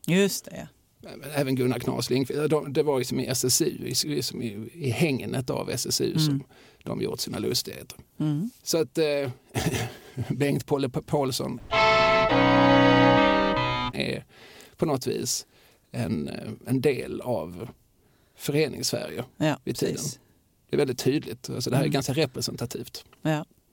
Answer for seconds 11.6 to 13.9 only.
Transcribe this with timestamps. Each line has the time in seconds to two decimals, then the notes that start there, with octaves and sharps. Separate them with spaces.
11.73 C3 F#3 A4 E5
12.30 B1 C#4 D#4 B4
13.17 G3
13.56 B2